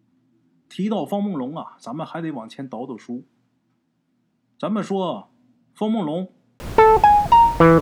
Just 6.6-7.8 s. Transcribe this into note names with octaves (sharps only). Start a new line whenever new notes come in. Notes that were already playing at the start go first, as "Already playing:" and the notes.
A4
G#5
A#5
E3